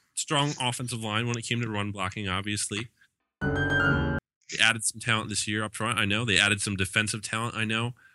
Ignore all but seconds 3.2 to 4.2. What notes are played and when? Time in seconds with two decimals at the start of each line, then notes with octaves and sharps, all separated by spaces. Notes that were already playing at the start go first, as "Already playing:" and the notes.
3.41 F#1 F#2 D3 F#6
3.56 G6
3.70 G6
3.80 F6
3.85 D#2 C#3 E3 F#6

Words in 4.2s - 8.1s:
They added some talent this year up front, I know. They added some defensive talent, I know.